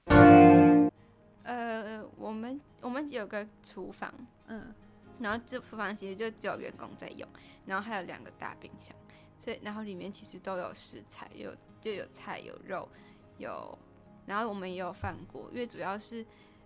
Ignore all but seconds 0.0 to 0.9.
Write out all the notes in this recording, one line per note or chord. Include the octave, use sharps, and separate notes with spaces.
G2 A#2 E3 F3 D4 F4 F#4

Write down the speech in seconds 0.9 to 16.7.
呃，我们我们有个厨房，嗯然后这厨房其实就只有员工在用，然后还有两个大冰箱，所以然后里面其实都有食材，有就有菜有肉有，然后我们也有饭锅，因为主要是